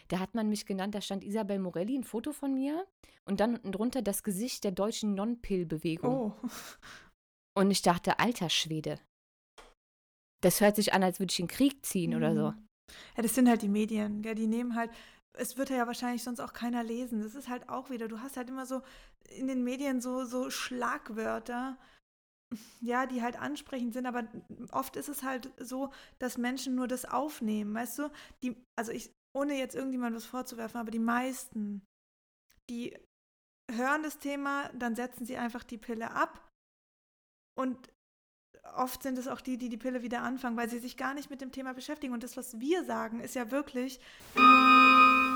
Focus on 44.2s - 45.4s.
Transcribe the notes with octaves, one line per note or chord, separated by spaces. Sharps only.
C4 D#6